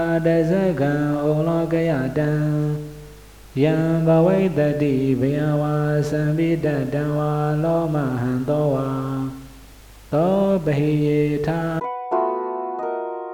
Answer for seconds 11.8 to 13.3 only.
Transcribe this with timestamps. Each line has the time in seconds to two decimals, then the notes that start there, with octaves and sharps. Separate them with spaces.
11.81 B4 F#5
12.11 A3 B3 F4 F#4
12.79 A#4 D#5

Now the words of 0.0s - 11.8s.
တဇကံဩလောကယတံယံဘဝိတတိဘယဝါသံပိတတံဝါလောမဟံသောဝါသောပဟိယေထာ